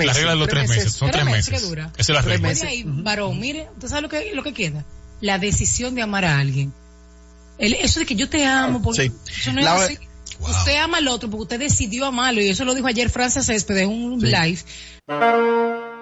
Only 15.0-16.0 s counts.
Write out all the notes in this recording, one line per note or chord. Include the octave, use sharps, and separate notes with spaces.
D3
A#3
A#3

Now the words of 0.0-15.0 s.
la meses, regla de los tres tres meses, meses. son Tres tres meses meses. que dura. Esa es la Tres regla. meses. Ahí, varón, mire, ¿usted sabe lo que, lo que queda? La decisión de amar a alguien. El, eso de que yo te amo, porque Sí. eso no es La- así. Usted ama al otro porque usted decidió amarlo y eso lo dijo ayer Frances Céspedes en un Sí. live